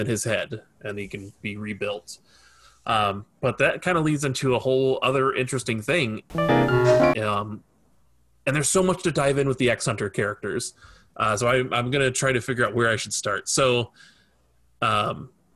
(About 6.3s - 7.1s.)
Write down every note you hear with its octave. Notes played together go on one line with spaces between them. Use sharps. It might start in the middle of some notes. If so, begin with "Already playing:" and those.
E3 D5
C3 E3 A#3 D4 G#4 A6
B2 F6
D#5
D3 C4 C#4 F4 D7